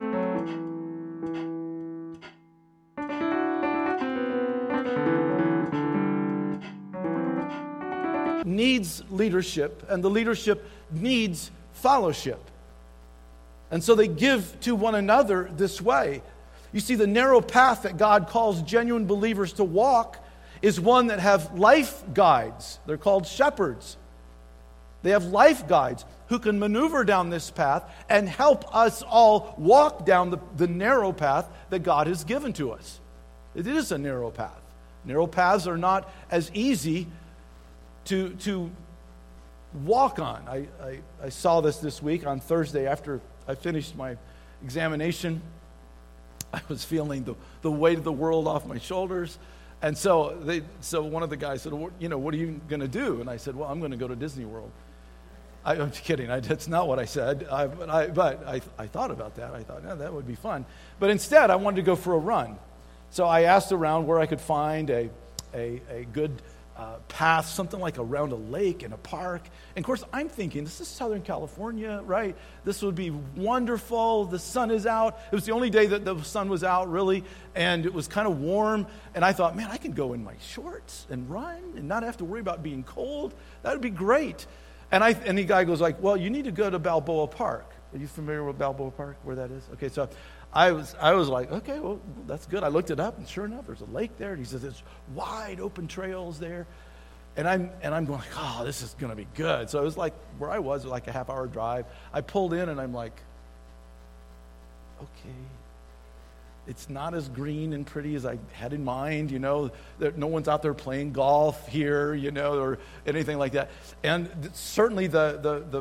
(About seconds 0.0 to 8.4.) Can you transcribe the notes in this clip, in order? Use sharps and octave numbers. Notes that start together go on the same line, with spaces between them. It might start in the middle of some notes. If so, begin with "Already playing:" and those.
Already playing: A3 C4
F#3
E3
E3
D4
D4
E4
F#4
D4
E4
F#4
C4
B3
B3
D4
C4
B3
D3
E3
E3
F#3
E3
E3
D3
E3
G3
F#3
E3
C4
C4
D4
F#4
F#4
E4
D4
E4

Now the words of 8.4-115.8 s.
needs leadership, and the leadership needs fellowship. And so they give to one another this way. You see, the narrow path that God calls genuine believers to walk is one that have life guides. They're called shepherds. They have life guides who can maneuver down this path and help us all walk down the, the narrow path that God has given to us. It is a narrow path. Narrow paths are not as easy to, to walk on. I, I, I saw this this week on Thursday after I finished my examination. I was feeling the, the weight of the world off my shoulders. And so, they, so one of the guys said, well, you know, what are you going to do? And I said, well, I'm going to go to Disney World. I, am kidding. I, that's not what I said. I, but I, but I, I thought about that. I thought, yeah, that would be fun. But instead, I wanted to go for a run. So I asked around where I could find a, a, a good uh, path, something like around a lake in a park. And of course, I'm thinking, this is Southern California, right? This would be wonderful. The sun is out. It was the only day that the sun was out, really, and it was kind of warm. And I thought, man, I can go in my shorts and run and not have to worry about being cold. That would be great. And, I, and the guy goes like, well, you need to go to Balboa Park. Are you familiar with Balboa Park, where that is? Okay, so I was, I was like, okay, well, that's good. I looked it up, and sure enough, there's a lake there. And he says, there's wide open trails there. And I'm, and I'm going oh, this is going to be good. So it was like where I was, like a half hour drive. I pulled in, and I'm like, okay. It's not as green and pretty as I had in mind, you know. There, no one's out there playing golf here, you know, or anything like that. And certainly the, the,